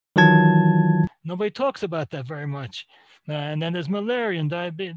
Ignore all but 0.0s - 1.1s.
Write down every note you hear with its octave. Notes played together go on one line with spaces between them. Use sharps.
D#3 E3 F#3 F4 A5 G#6